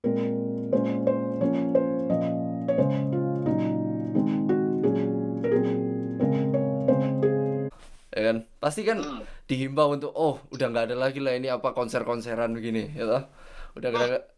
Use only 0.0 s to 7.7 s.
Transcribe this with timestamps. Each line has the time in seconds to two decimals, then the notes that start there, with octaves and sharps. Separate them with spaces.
0.04 A#2 G#3 C4 A#4
0.73 A#2 G#3 C#4 C5
1.07 C5
1.41 F3 A#3 C#4 C#5
1.75 C5
2.10 A#2 F3 A#3 C#4 D#5
2.68 C#5
2.78 C#3 G#3 C#4 C5
3.12 F4
3.46 A#2 F#3 C#4 D#4
4.15 D#3 G#3 C4
4.49 F#4
4.83 A#2 F#3 C#4 G#4
5.44 A#4
5.52 A#2 F#3 C4 G#4
6.19 C#3 G#3 C4 A#4
6.54 C#5
6.88 C#3 G#3 C4 C5
7.23 G#4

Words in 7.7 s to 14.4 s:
Ya kan? Pasti kan dihimbau untuk oh, udah nggak ada lagi lah ini apa konser-konseran begini, ya toh? Udah nggak ada,